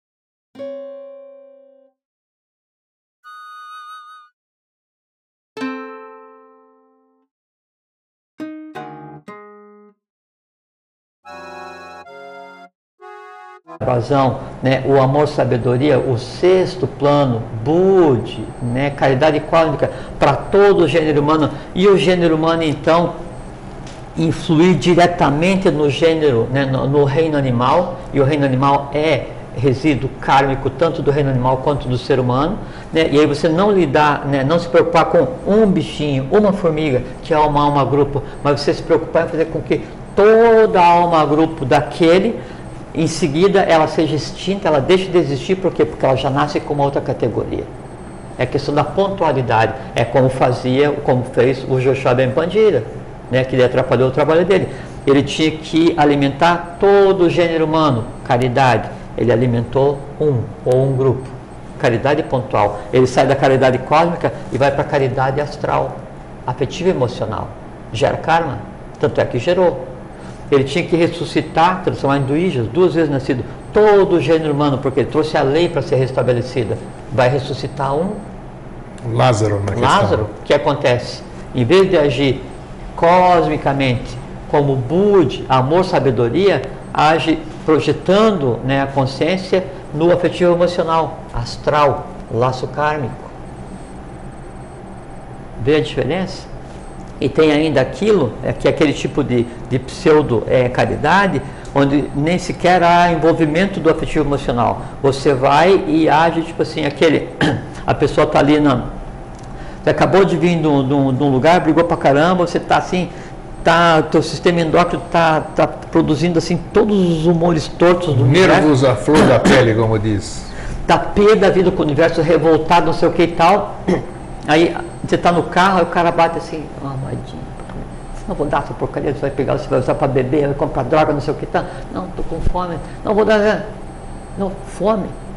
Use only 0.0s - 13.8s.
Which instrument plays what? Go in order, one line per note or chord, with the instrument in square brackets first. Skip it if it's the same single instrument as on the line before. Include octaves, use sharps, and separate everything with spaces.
[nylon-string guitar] C4 C#5
[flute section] D#6 F#6
[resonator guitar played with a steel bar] C4 A4
[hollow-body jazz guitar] D#4
D2 D#3 G#3 G#4 F#5
G#3
[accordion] F2 G3 F#4 G#5 E6
C#3 F#3 F5
F#4 G#4
E3 B3 E4 F4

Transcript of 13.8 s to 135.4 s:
vazão, né, o amor, sabedoria, o sexto plano, Bud, né, caridade cósmica para todo o gênero humano e o gênero humano então influir diretamente no gênero, né, no, no reino animal e o reino animal é resíduo kármico tanto do reino animal quanto do ser humano, né? e aí você não lidar, né, não se preocupar com um bichinho, uma formiga, que é uma alma grupo, mas você se preocupar em fazer com que toda a alma grupo daquele, em seguida ela seja extinta, ela deixe de existir, por quê? Porque ela já nasce com uma outra categoria. É questão da pontualidade. É como fazia, como fez o Joshua Ben Pandira, né, que ele atrapalhou o trabalho dele. Ele tinha que alimentar todo o gênero humano, caridade. Ele alimentou um ou um grupo, caridade pontual. Ele sai da caridade cósmica e vai para a caridade astral, afetiva e emocional. Gera karma, tanto é que gerou. Ele tinha que ressuscitar, transformar em duijas, duas vezes nascido, todo o gênero humano, porque ele trouxe a lei para ser restabelecida. Vai ressuscitar um Lázaro, na Lázaro, o que acontece? Em vez de agir cosmicamente como Bud, amor, sabedoria, age projetando né, a consciência no afetivo emocional, astral, laço kármico. Vê a diferença? E tem ainda aquilo, é, que é aquele tipo de, de pseudo-caridade, é, onde nem sequer há envolvimento do afetivo emocional. Você vai e age tipo assim, aquele, a pessoa está ali na. Você acabou de vir de um, lugar, brigou pra caramba, você está assim, tá, teu sistema endócrino está tá produzindo assim todos os humores tortos do Nervos universo. à flor da pele, como diz. Está pé da vida com o universo revoltado, não sei o que e tal. Aí você está no carro, aí o cara bate assim, oh, amadinho, não vou dar essa porcaria, você vai pegar, você vai usar para beber, vai comprar droga, não sei o que tá. Não, estou com fome. Não vou dar. Não, fome.